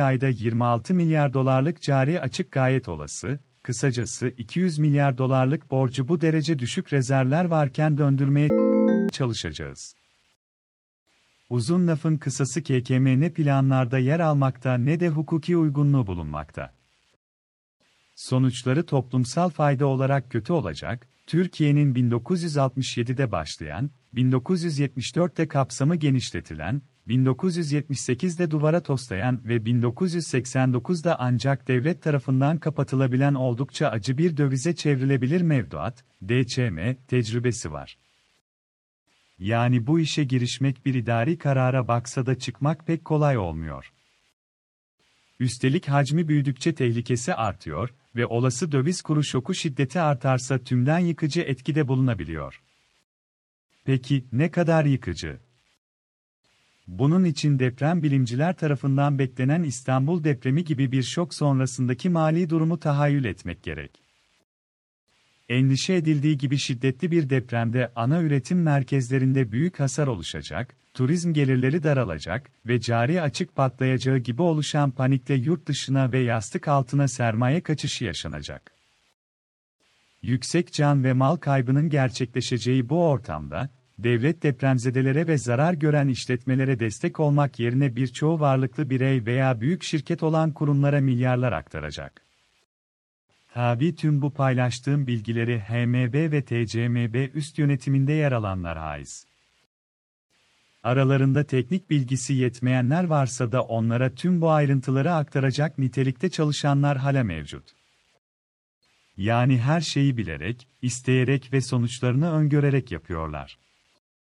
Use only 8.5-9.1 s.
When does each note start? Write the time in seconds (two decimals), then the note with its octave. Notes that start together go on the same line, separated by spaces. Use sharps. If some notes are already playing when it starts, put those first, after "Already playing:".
Already playing: A3 E4 A#4 C5
8.58 C4
8.73 A3
8.88 F#3 G4